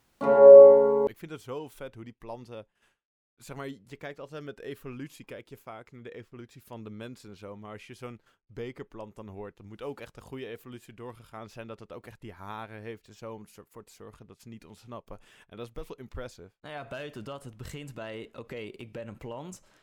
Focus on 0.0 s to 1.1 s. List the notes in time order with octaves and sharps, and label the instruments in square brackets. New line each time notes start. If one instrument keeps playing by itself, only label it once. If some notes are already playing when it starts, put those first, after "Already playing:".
[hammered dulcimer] C#3 A3 C#4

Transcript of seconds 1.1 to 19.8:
Ik vind het zo vet hoe die planten... Zeg maar, je kijkt altijd met evolutie, kijk je vaak naar de evolutie van de mensen en zo. Maar als je zo'n bekerplant dan hoort, dan moet ook echt een goede evolutie doorgegaan zijn. Dat het ook echt die haren heeft en zo, om ervoor te zorgen dat ze niet ontsnappen. En dat is best wel impressive. Nou ja, buiten dat, het begint bij, oké, ik ben een plant.